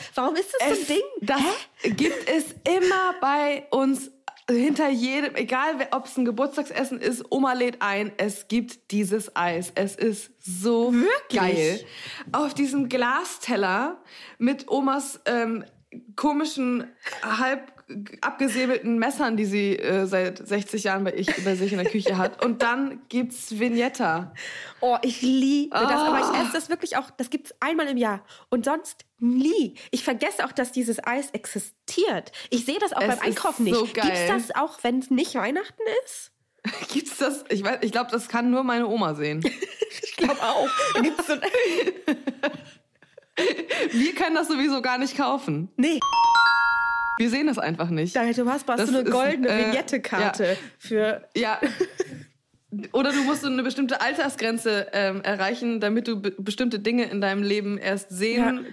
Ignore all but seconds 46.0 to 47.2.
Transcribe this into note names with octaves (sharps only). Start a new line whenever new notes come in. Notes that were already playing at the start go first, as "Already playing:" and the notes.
C#6
A#5
C#6
F6
G#6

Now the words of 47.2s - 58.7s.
Wir sehen das einfach nicht. Da, du hast Das du eine goldene äh, Vignette-Karte für. Ja. Oder du musst eine bestimmte Altersgrenze ähm, erreichen, damit du be bestimmte Dinge in deinem Leben erst sehen Ja.